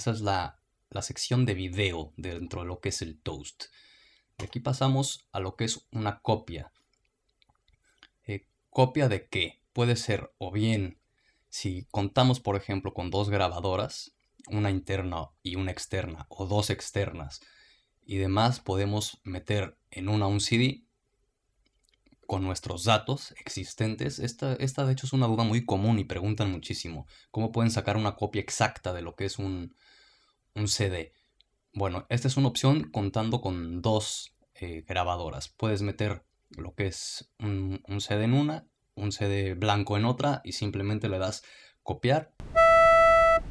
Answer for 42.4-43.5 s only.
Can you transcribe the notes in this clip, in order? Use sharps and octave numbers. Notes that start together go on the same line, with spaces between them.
E5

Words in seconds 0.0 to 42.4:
esa es la, la sección de video dentro de lo que es el toast. De aquí pasamos a lo que es una copia. Eh, ¿Copia de qué? Puede ser o bien si contamos por ejemplo con dos grabadoras, una interna y una externa o dos externas y demás podemos meter en una un CD con nuestros datos existentes. Esta, esta de hecho es una duda muy común y preguntan muchísimo. ¿Cómo pueden sacar una copia exacta de lo que es un, un CD. Bueno, esta es una opción contando con dos eh, grabadoras. Puedes meter lo que es un, CD en una, un CD blanco en otra y simplemente le das copiar